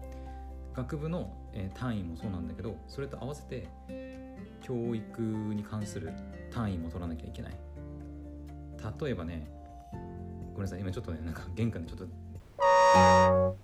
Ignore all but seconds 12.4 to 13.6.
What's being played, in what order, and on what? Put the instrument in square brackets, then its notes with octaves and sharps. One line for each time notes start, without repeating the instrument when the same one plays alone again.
[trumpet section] B4 A#5 D#6 [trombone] C#5
[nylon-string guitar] F#2 G#5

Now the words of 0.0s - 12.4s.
学部の、え、単位もそうなんだけどそれと合わせて教育に関する単位も取らなきゃいけない。例えばねごめんなさい今ちょっとねなんか玄関でちょっと